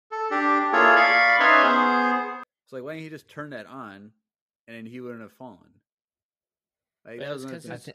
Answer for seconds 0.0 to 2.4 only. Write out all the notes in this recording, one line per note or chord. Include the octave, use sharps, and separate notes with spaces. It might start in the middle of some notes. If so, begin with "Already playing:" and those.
A4
D4 G4
A#3 E4 F4 G#4 A4 C#5
D5 F5 B5 C#6
C#4 D#4 B4 C#5 E5 C6
B3 G#4 C5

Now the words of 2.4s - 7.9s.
So like, why didn't he just turn that on, and then he wouldn't have fallen? Like that it was was another 'cause thing.